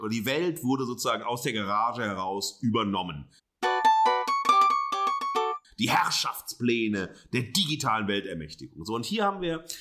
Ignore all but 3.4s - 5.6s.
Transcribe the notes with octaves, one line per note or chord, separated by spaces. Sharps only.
F#4 B4 D5 A5
A5
F#4 B4 D5 B5
C#6
C#6
G4 C#5 D6
D6
C#6
G4 C#5 D6
C#6
C#6
F#4 A4 D6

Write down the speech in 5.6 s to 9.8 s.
Die Herrschaftspläne der digitalen Weltermächtigung. So, und hier haben wir